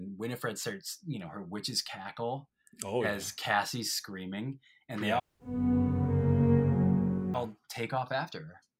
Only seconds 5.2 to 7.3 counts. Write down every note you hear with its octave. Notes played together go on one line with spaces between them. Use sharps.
G1 F#2 C#3 B3
A#3
F#3